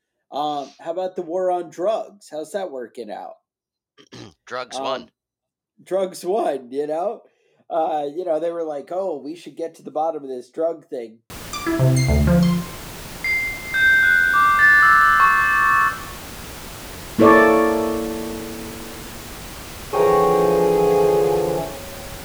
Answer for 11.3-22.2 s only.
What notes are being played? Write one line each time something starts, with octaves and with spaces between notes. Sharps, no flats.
D6
E4
C3
C7
D2
F3
C6
C7
G6
F#6
D6
A6
E6
C#6
A#3 E4 A4 C#5 D5
D3 E3 F3 G#4 C#5 G5 A#5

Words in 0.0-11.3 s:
Um, how about the war on drugs? How's that working out? drugs um, won. Drugs won, you know? Uh, you know, they were like, oh, we should get to the bottom of this drug thing.